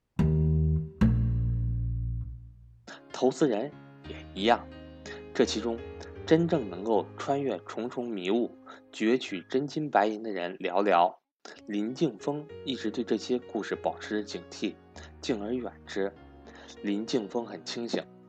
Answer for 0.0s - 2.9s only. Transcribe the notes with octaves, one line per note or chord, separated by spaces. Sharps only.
D#2
A#1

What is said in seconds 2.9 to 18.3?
投资人也一样。这其中，真正能够穿越重重迷雾，攫取真金白银的人寥寥。林敬峰一直对这些故事保持着警惕，敬而远之。林敬峰很清醒，